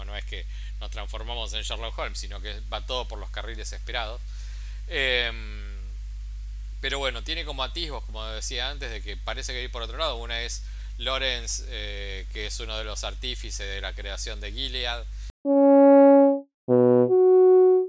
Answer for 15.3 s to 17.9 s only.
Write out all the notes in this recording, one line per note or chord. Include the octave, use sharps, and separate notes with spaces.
C#4
B2
F#4